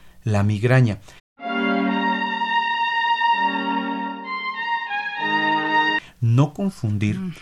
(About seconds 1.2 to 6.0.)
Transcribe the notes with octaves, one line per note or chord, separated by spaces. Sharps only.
G3 A#3 C#4 F5
A#5
G3 A#3 C#4
C6
A#5
G#5
D#3 G#3 D#4 A#5
A#5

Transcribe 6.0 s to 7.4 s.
No confundir,